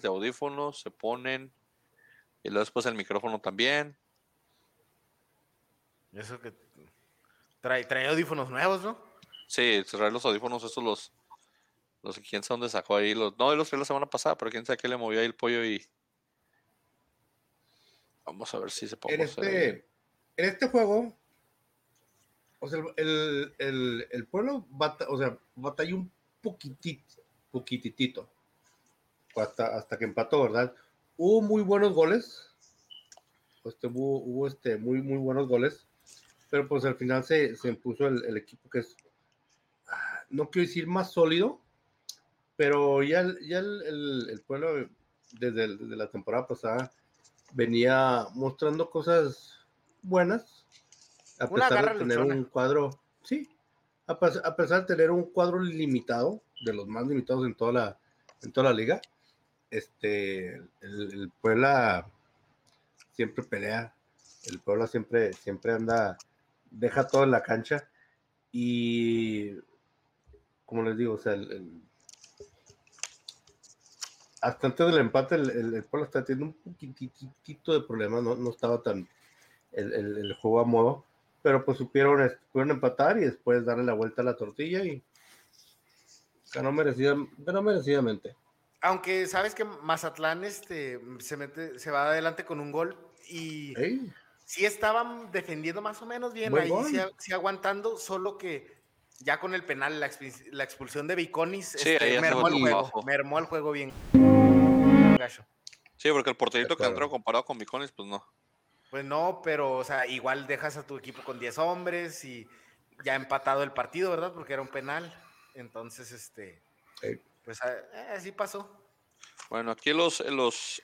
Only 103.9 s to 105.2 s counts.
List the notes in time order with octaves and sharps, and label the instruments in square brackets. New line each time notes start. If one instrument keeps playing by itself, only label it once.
[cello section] G#2 D#3 F#3 C#4 [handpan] C4
[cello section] D#3 G#3 C#4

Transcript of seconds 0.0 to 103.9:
de audífonos se ponen y luego después el micrófono también. Eso que trae, trae audífonos nuevos, ¿no? Sí, trae los audífonos, esos los, los quién sabe dónde sacó ahí los, no, los trae la semana pasada, pero quién sabe qué le movió ahí el pollo y vamos a ver si se puede. En este, en este juego, o sea, el, el, el pueblo o sea, batalló un poquitito, poquitito hasta, hasta que empató, ¿verdad? Hubo muy buenos goles. Este, hubo, este, muy, muy buenos goles. pero pues al final se, se impuso el, equipo que es, ah, no quiero decir más sólido, pero ya, ya el, el, pueblo desde, la temporada pasada venía mostrando cosas buenas, a pesar de tener un cuadro, sí, a, pesar de tener un cuadro limitado, de los más limitados en toda la, en toda la liga, este, el, Puebla siempre pelea, el Puebla siempre, siempre anda, deja todo en la cancha y, como les digo, o sea, el, hasta antes del empate el, Puebla está teniendo un poquitito de problemas, no, no estaba tan el, juego a modo, pero pues supieron, pudieron empatar y después darle la vuelta a la tortilla y ganó, ganó merecidamente. Aunque sabes que Mazatlán este, se, mete, se va adelante con un gol y sí estaban defendiendo más o menos bien, ahí sí, aguantando, solo que ya con el penal, la, expulsión de Viconis, este, mermó, el juego, mermó el juego bien